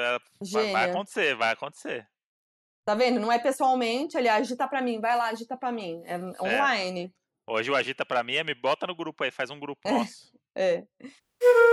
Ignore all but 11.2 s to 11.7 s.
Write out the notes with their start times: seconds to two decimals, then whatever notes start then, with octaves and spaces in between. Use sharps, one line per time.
11.42 B4
11.54 A#4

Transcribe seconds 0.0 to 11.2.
ela- vai, vai acontecer, vai acontecer. Tá vendo? Não é pessoalmente, ali, agita pra mim, vai lá, agita pra mim. É online. Hoje o Agita pra mim é me bota no grupo aí, faz um grupo nosso. É.